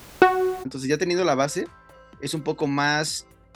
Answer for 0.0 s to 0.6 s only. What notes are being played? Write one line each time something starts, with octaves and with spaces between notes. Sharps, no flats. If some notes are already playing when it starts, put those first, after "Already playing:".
F#4